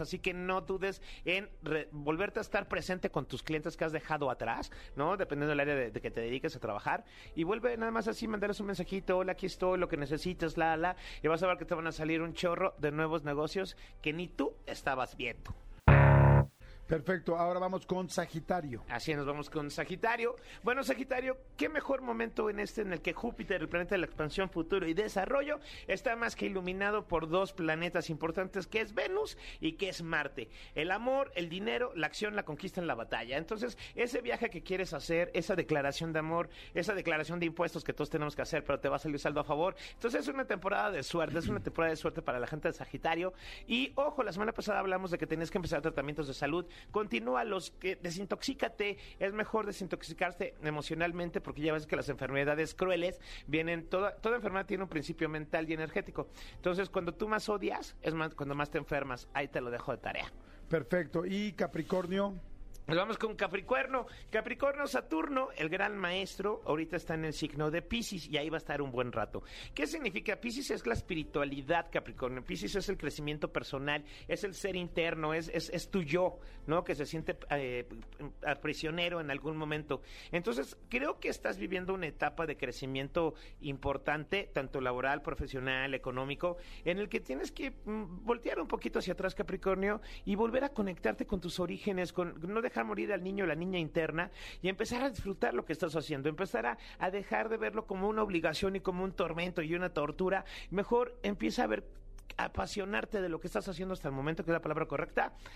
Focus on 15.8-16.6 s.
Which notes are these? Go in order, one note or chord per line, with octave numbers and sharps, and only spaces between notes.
C#2 G#2 C#3